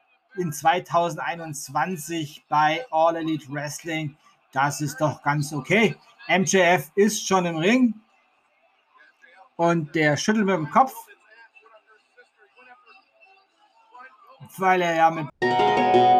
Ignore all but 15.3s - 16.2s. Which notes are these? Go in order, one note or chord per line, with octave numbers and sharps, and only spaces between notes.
B2 A#5
F#5
G#3 F5
D#5
B3 C#5
B2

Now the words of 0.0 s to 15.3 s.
in 2021 bei All Elite Wrestling. Das ist doch ganz okay. MJF ist schon im Ring und der schüttelt mit dem Kopf, weil er ja mit